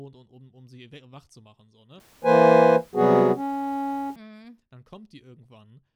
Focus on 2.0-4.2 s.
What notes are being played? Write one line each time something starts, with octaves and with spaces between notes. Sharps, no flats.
E3 A#3 B4 C5 G#5
C3 F#3 G3 B3 F#4 G#4
C#4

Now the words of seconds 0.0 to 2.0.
wohnt und um, um sie wach zu machen, so, ne?